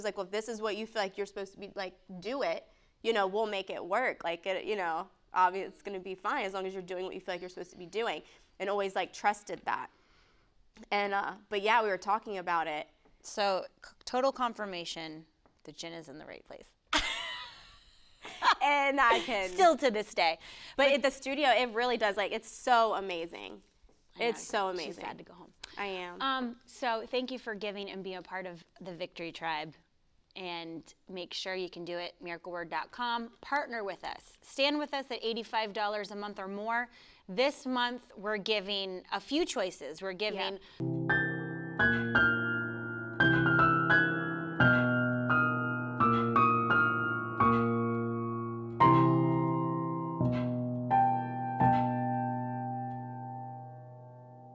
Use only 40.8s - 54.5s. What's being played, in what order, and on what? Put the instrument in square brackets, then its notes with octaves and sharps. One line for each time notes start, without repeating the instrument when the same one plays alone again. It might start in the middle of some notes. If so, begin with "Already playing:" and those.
Already playing: [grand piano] C3 E3
G6 A6
A#2 F#6 G#6
F6 G6
C3 E3 G6
F#6
F6
E6 F#6
F#6 G#6
B2 F6 G6
D#6 F6
A#2 D6 E6
C#6 D#6
D#6 F6
A#2 C#6 D#6
C3 E3 A#5 C6
B2
G5 A5
B2 G5 A5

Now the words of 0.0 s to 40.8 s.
like, Well, if this is what you feel like you're supposed to be like, do it, you know, we'll make it work. Like it, you know, obviously it's gonna be fine as long as you're doing what you feel like you're supposed to be doing. And always like trusted that. And uh but yeah, we were talking about it. so c- total confirmation the gin is in the right place. And I can Still to this day. but at the studio it really does like it's so amazing. It's so amazing. She's sad to go home. I am. Um, so thank you for giving and being a part of the Victory Tribe. And make sure you can do it, miracleword.com. Partner with us. Stand with us at $85 a month or more. This month, we're giving a few choices. We're giving Yeah.